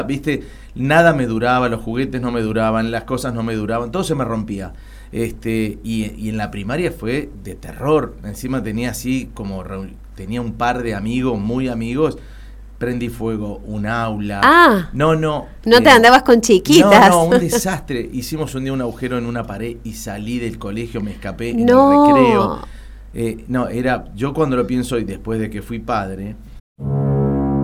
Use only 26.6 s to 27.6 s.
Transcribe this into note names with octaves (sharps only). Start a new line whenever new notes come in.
C#2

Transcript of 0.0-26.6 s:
Viste, nada me duraba, los juguetes no me duraban, las cosas no me duraban, todo se me rompía. Este, y, y en la primaria fue de terror. Encima tenía así como tenía un par de amigos, muy amigos, prendí fuego un aula. Ah. No, no. No eh, te andabas con chiquitas. No, no, un desastre. Hicimos un día un agujero en una pared y salí del colegio, me escapé en no. el recreo. Eh, no, era, yo cuando lo pienso y después de que fui padre,